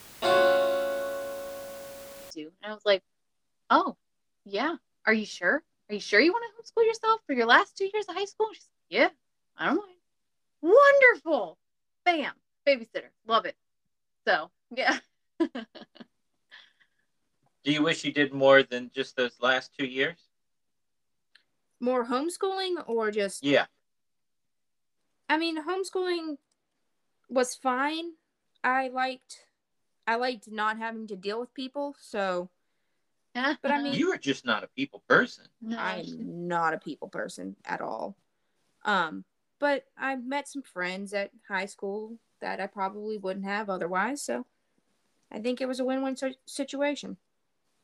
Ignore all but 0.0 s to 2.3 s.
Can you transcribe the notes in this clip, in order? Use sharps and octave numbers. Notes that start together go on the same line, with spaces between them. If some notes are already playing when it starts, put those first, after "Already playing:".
A3 C#4 F4 F#4